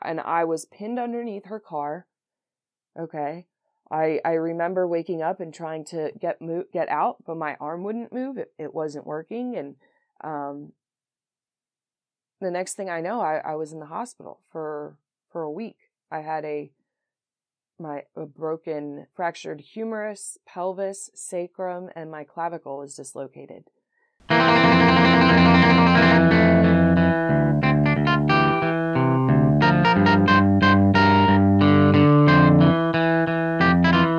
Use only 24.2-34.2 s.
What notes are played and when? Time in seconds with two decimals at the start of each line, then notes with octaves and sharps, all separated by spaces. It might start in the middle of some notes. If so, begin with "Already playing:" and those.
24.30 E3 A#3
24.40 C4
24.48 A#3
24.55 C4
24.64 F2 A#3
24.72 C4
24.80 A#3
24.88 C4
24.96 E3 A#3
25.05 C4
25.13 A#3
25.21 C4
25.29 F2 A#3
25.37 C4
25.46 A#3
25.54 C4
25.62 F2 A#3
25.70 C4
25.78 A#3
25.87 C4
25.95 E3 A#3
26.02 C4
26.11 A#3
26.31 F2 A3
26.64 E3
26.97 E3
27.29 D2
27.63 D2 C4
27.86 D4
27.96 D2
28.07 F4
28.29 E3 G4
28.62 E3
28.95 C3
29.29 D2
29.62 F3 A#4
29.85 A#4
29.96 G2
30.06 A#4
30.28 G2 C5
30.62 G2 C5
30.94 G2 A#4
31.28 G2
31.61 D3
31.94 D3
32.27 F2 C5
32.61 E3
32.94 E3
33.27 E3
33.60 F2 G4
33.84 E4
33.93 E3 F4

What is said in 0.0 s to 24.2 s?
And I was pinned underneath her car. Okay. I, I remember waking up and trying to get move, get out, but my arm wouldn't move. It, it wasn't working. And, um, the next thing I know, I, I was in the hospital for, for a week. I had a, my, a broken fractured humerus, pelvis, sacrum, and my clavicle was dislocated.